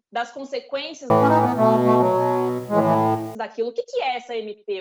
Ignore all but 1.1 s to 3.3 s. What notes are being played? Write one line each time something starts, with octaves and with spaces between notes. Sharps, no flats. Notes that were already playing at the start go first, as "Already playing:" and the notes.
Already playing: A2 E3
C#4
D#4
B3
B2 A3
A3
F#3
B2
A2 E3 G#3
E3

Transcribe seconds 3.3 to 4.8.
daquilo. O que, que é essa MP?